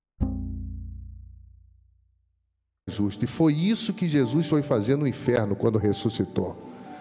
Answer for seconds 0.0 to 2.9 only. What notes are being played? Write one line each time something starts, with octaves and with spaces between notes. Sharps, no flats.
A#1 F2 G#3 C4